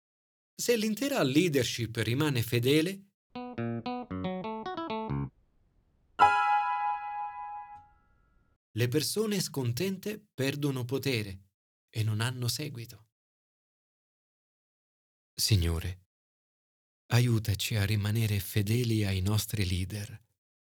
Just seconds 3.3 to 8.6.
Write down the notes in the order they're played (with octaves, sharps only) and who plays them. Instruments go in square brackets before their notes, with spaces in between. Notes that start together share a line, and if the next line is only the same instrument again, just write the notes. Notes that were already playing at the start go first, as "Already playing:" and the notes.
[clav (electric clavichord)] B3
A#2
B3
F#2
F#3
A3
F#4
E4
A3
C#2
[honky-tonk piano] G#5 B5 E6 F6